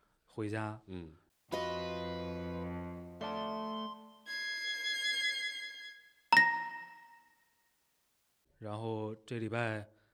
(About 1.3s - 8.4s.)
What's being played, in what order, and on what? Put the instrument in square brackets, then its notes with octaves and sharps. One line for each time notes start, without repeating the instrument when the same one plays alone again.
[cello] F2 [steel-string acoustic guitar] F4 F#4 D#5 [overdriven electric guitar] B4
[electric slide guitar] A3 D5 A5 [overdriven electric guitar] C6
[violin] G#6 C7
[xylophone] A#5 A#6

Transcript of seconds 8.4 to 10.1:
然后这礼拜